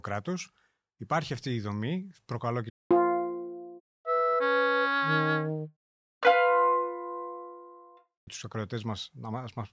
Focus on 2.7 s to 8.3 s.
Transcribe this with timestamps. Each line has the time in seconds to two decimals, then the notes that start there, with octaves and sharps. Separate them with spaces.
2.91 F4
4.07 B4 E5
4.41 C#4
5.02 D#3
6.23 F4 B4 F6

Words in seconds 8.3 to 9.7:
τους ακροατές μας να μας